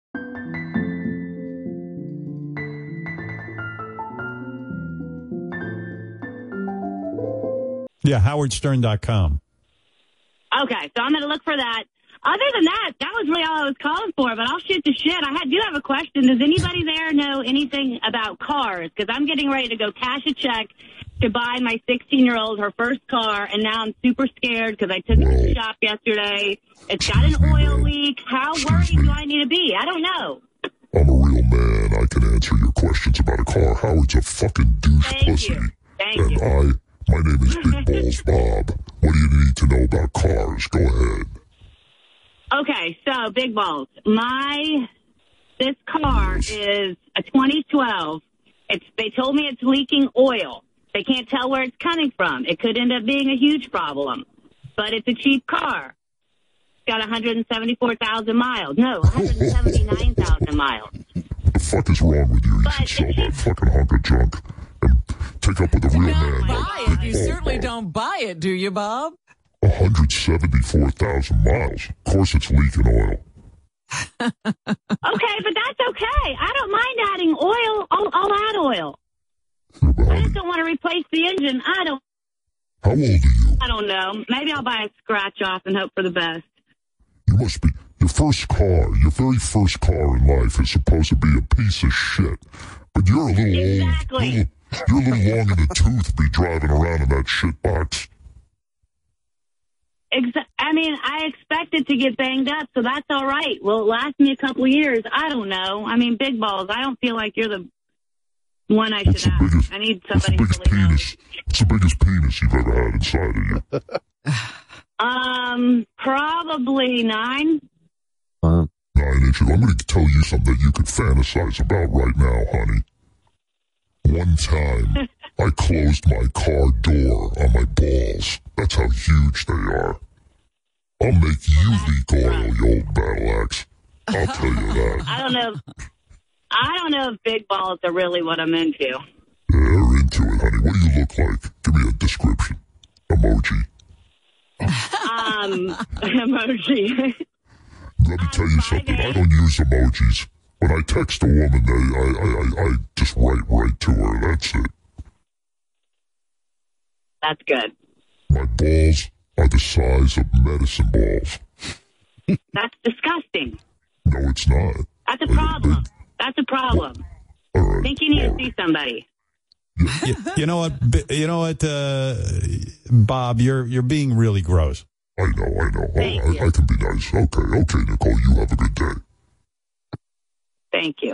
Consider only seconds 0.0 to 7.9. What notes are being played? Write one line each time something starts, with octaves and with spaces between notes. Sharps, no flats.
B3 G6
A6
E3
B6
F2 A6
F2
C4
F3
D3
D3
A3 B6
E3
B6
A2 A6
B6
A6
A2
F6
A3 E6
A5
B2
F6
C4
E2
B3
F3
A6
A2 G6
A2
B3 A6
G3 F6
G5
D4 F5
E5
A2
B4
C5
B3 C5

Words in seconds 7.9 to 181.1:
Yeah, howardstern.com. Okay, so I'm going to look for that. Other than that, that was really all I was calling for. But I'll shoot the shit. I had, do have a question. Does anybody there know anything about cars? Because I'm getting ready to go cash a check to buy my 16 year old her first car, and now I'm super scared because I took it to the shop yesterday. It's got an oil leak. How worried do I need to be? I don't know. I'm a real man. I can answer your questions about a car. Howard's a fucking douche Thank pussy. you. Thank and you. I, my name is Big Balls Bob. What do you need to know about cars? Go ahead. Okay, so big balls. My this car is a 2012. It's they told me it's leaking oil. They can't tell where it's coming from. It could end up being a huge problem, but it's a cheap car. It's got 174,000 miles. No, 179,000 miles. The fuck is wrong with you? You should sell that fucking hunk of junk take up with a real man like Buy it. You certainly don't buy it, do you, Bob? 174,000 miles. Of course it's leaking oil. Okay, but that's okay. I don't mind adding oil. I'll, I'll add oil. I just don't want to replace the engine. I don't. How old are you? I don't know. Maybe I'll buy a scratch off and hope for the best. You must be. Your first car, your very first car in life is supposed to be a piece of shit. But you're a little Exactly. old. Little, you're a little long in the tooth to be driving around in that shit box. Exa- I mean, I expect it to get banged up, so that's all right. Will it last me a couple of years? I don't know. I mean, big balls. I don't feel like you're the one I should ask. I need somebody. Biggest penis. It's the biggest penis you've ever had inside of you. Um, probably nine. Nine inches. I'm going to tell you something that you could fantasize about right now, honey. One time, I closed my car door on my balls. That's how huge they are. I'll make you leak oil, you old battle axe. I'll tell you that. I don't know. I don't know if big balls are really what I'm into. You're into it, honey. What do you look like? Give me a description. Emoji. Um, emoji. Let me tell you something. I don't use emojis. When I text a woman, I, I, I, I just write right to her. That's it. That's good. My balls are the size of medicine balls. That's disgusting. No, it's not. That's a problem. That's a problem. I think you need to see somebody. you, you know what? You know what, uh, Bob? You're you're being really gross. I know, I know. Oh, I, I can be nice. Okay, okay, Nicole. You have a good day. Thank you.